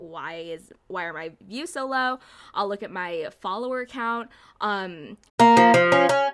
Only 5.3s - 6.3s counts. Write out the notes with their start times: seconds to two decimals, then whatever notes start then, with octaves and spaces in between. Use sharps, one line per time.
5.40 A#3
5.57 F3
5.74 F3
5.92 C#4
6.09 C#4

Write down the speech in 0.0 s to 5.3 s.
why is why are my views so low? I'll look at my follower count. Um